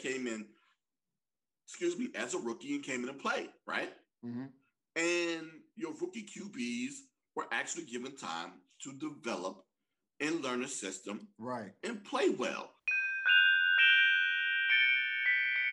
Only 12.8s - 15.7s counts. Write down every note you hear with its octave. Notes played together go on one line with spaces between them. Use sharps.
G6 D#7
F#6 G6 D#7 F7
F#6 A#6 D7 E7 G7
A6 C#7 D7 G7
B6
C#7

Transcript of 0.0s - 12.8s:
came in excuse me, as a rookie and came in and played, right? Mm-hmm. And your rookie QBs were actually given time to develop and learn a system, right, and play well.